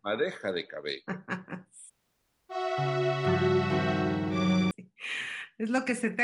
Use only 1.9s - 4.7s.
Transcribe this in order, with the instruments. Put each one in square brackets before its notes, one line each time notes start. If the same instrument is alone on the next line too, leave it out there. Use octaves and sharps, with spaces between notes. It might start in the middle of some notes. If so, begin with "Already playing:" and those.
[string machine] F#4 E5
[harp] C#3
G2 F3 A5
D#2 C4
[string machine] F#3 D6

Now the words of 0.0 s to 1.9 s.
madeja de cabello.